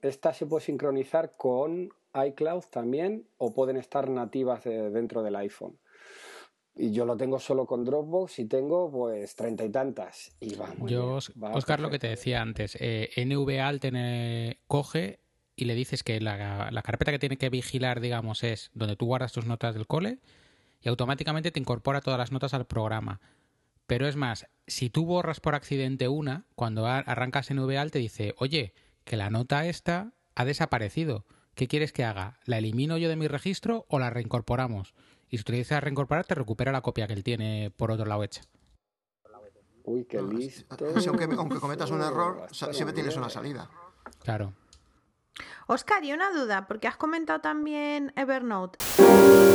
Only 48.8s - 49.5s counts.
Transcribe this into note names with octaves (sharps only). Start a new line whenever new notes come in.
G3 C#4 F4 G4 A#4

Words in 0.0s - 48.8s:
Esta se puede sincronizar con iCloud también o pueden estar nativas dentro del iPhone. Y yo lo tengo solo con Dropbox y tengo pues treinta y tantas. Y va muy yo bien. Oscar lo que te decía antes eh, NVAlt coge y le dices que la, carpeta que tiene que vigilar, digamos, es donde tú guardas tus notas del cole y automáticamente te incorpora todas las notas al programa. Pero es más, si tú borras por accidente una, cuando arrancas en VAL te dice, oye, que la nota esta ha desaparecido. ¿Qué quieres que haga? ¿La elimino yo de mi registro o la reincorporamos? Y si tú le dices a reincorporar, te recupera la copia que él tiene por otro lado hecha. Uy, qué listo. aunque, aunque cometas un error, siempre tienes una salida. Claro. Oscar, y una duda, porque has comentado también Evernote.